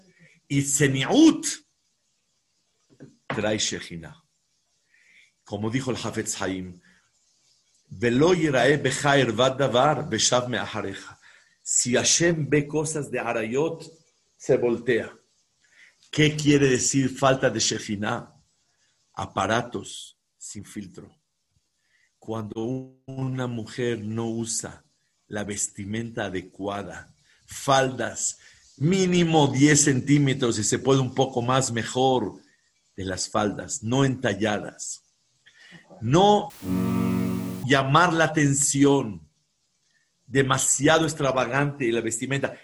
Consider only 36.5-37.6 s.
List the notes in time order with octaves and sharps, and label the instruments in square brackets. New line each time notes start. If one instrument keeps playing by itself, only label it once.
[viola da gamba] F#2 A#2 A#3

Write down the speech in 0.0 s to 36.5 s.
Y Seniut trae Shejinah. Como dijo el Hafetz Haim, si Hashem ve cosas de Arayot, se voltea. ¿Qué quiere decir falta de Shejinah? Aparatos sin filtro. Cuando una mujer no usa la vestimenta adecuada, faldas mínimo 10 centímetros y se puede un poco más mejor de las faldas, no entalladas no